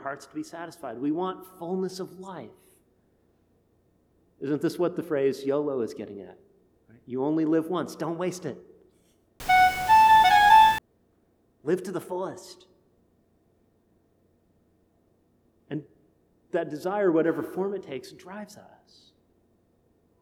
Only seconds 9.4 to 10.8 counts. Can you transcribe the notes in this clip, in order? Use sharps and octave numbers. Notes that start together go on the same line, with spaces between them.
F#5
A5
A5
F#5
G#5
A5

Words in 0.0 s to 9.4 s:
hearts to be satisfied. We want fullness of life. Isn't this what the phrase YOLO is getting at? You only live once, don't waste it.